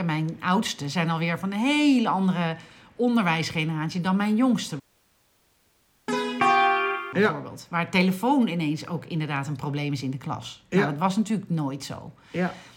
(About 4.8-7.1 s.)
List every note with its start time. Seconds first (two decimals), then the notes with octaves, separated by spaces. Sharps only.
6.08 B3 G#4 B4
6.41 F4 G4 C#6 D#6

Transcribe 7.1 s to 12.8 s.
bijvoorbeeld. Waar telefoon ineens ook inderdaad een probleem is in de klas. Nou, Ja. dat was natuurlijk nooit zo. Ja.